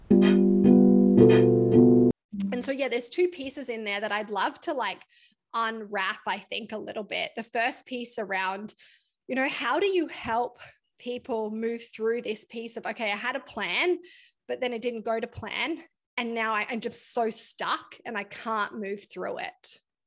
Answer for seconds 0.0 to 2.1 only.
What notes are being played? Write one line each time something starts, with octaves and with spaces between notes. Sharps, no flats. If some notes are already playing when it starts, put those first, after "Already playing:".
G3 B3 F4
G3 B3 F4
B2 B3 F4 A4
B2 B3 F4 A4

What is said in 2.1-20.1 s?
Mm-hmm. and so yeah there's two pieces in there that i'd love to like unwrap i think a little bit. The first piece around you know, how do you help people move through this piece of, okay, I had a plan, but then it didn't go to plan. And now I, am just so stuck and I can't move through it.